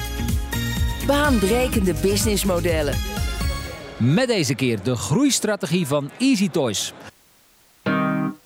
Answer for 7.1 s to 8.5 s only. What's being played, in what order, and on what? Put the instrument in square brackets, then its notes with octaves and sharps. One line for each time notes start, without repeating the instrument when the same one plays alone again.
[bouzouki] D#3 [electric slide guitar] G3 C4 G4